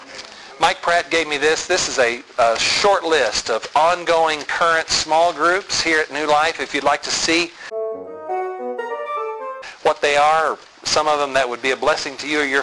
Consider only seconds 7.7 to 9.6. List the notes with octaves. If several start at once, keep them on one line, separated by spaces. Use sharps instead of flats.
A3
F#2
D#4
F#4
B3
A#5
D5
D6
A4
C5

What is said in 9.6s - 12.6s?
what they are, some of them that would be a blessing to you or your